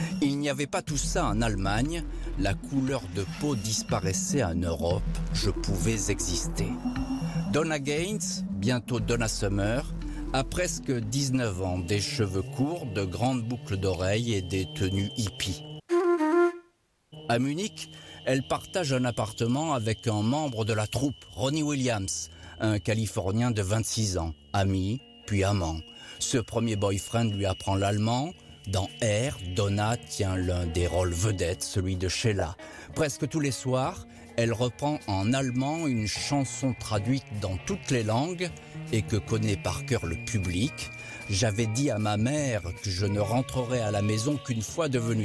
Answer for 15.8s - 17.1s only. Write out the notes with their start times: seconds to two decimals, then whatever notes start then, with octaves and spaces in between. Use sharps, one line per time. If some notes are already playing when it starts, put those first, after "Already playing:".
15.90 F4
16.00 G4
16.04 F4
16.18 D#4
16.32 F4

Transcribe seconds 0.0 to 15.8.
Il n'y avait pas tout ça en Allemagne, la couleur de peau disparaissait en Europe, je pouvais exister. Donna Gaines, bientôt Donna Summer, a presque 19 ans, des cheveux courts, de grandes boucles d'oreilles et des tenues hippies.